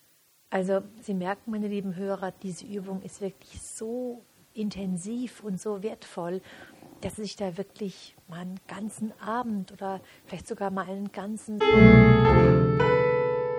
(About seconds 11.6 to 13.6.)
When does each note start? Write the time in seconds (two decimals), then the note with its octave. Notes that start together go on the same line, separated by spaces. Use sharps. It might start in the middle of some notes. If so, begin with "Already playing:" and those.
Already playing: G#4 A4
11.71 C2 B2 F#3 A3
12.25 D2 C3 F3 A4
12.80 B4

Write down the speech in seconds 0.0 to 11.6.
Also Sie merken, meine lieben Hörer, diese Übung ist wirklich so intensiv und so wertvoll, dass Sie sich da wirklich mal einen ganzen Abend oder vielleicht sogar mal einen ganzen